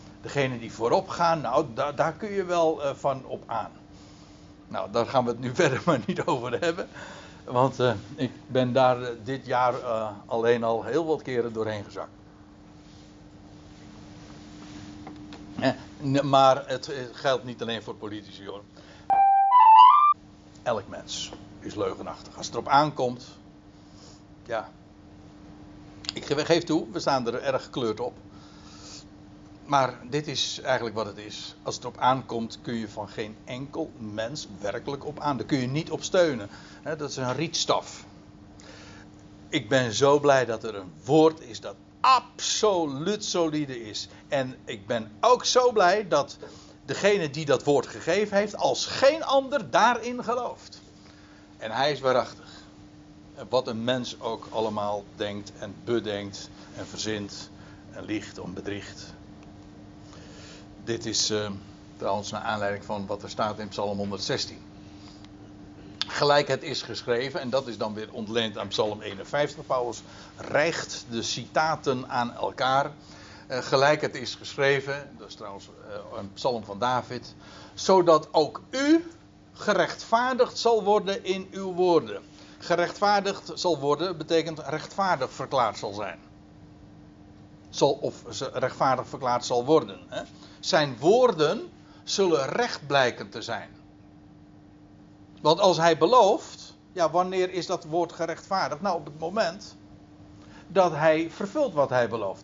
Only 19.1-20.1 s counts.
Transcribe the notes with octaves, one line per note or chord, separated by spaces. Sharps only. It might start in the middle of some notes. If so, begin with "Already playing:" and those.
Already playing: G5
B5
A5
B5
C6
D6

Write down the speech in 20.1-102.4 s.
Elk mens is leugenachtig. Als het erop aankomt, ja. Ik geef toe, we staan er erg gekleurd op. Maar dit is eigenlijk wat het is. Als het erop aankomt, kun je van geen enkel mens werkelijk op aan. Daar kun je niet op steunen. dat is een rietstaf ik ben zo blij dat er een woord is dat absoluut solide is. En ik ben ook zo blij dat degene die dat woord gegeven heeft, als geen ander daarin gelooft. En hij is waarachtig. Wat een mens ook allemaal denkt en bedenkt en verzint en liegt of bedriegt. Dit is uh, trouwens naar aanleiding van wat er staat in Psalm 116 gelijk het is geschreven, en dat is dan weer ontleend aan Psalm 51. Paulus rijgt de citaten aan elkaar. Uh, gelijk het is geschreven, dat is trouwens uh, een psalm van David, zodat ook u gerechtvaardigd zal worden in uw woorden. Gerechtvaardigd zal worden betekent rechtvaardig verklaard zal zijn. Zal, of rechtvaardig verklaard zal worden. Hè? Zijn woorden zullen recht blijken te zijn. Want als hij belooft, ja, wanneer is dat woord gerechtvaardigd? Nou, op het moment dat hij vervult wat hij belooft.